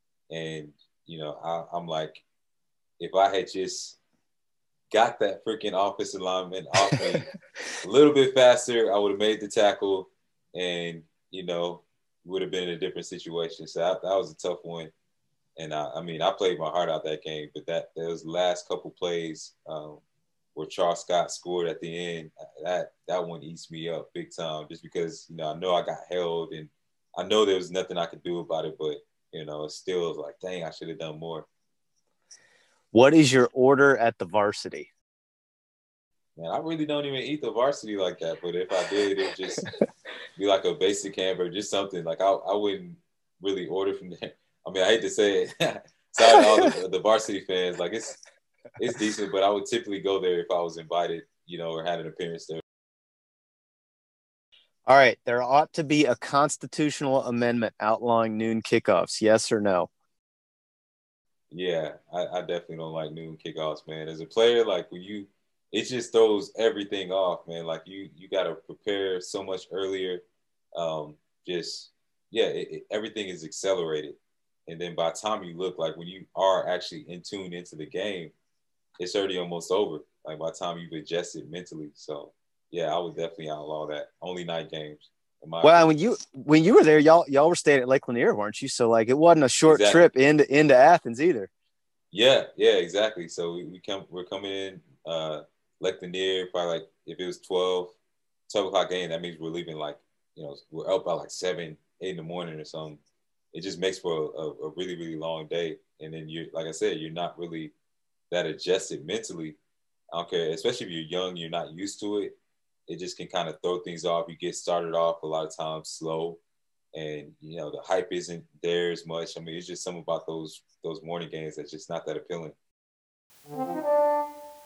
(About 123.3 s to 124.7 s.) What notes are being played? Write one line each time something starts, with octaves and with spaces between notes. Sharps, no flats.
D3
C4
F3
D#4
D4